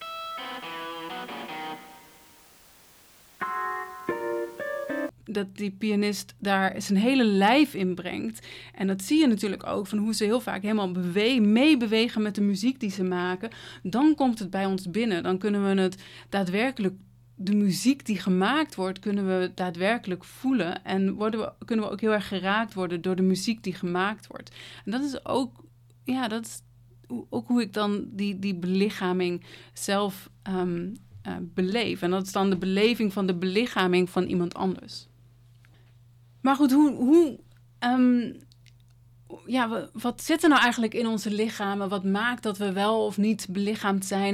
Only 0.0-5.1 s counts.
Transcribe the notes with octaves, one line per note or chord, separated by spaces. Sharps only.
E5
B3 C4
E3
F#3 B3
A#2 C#3
B1 D#3
F#4 G#4 C6 E6
F4 A#4 D5 A#5
C#5 D5
C#4 D#4 E4 C5 D5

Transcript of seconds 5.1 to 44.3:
dat die pianist daar zijn hele lijf in brengt. En dat zie je natuurlijk ook van hoe ze heel vaak helemaal meebewegen met de muziek die ze maken. Dan komt het bij ons binnen. Dan kunnen we het daadwerkelijk de muziek die gemaakt wordt, kunnen we daadwerkelijk voelen. En worden we, kunnen we ook heel erg geraakt worden door de muziek die gemaakt wordt. En dat is ook, ja, dat is ook hoe ik dan die, die belichaming zelf um, uh, beleef. En dat is dan de beleving van de belichaming van iemand anders. Maar goed, hoe, hoe um, ja, wat zit er nou eigenlijk in onze lichamen? Wat maakt dat we wel of niet belichaamd zijn?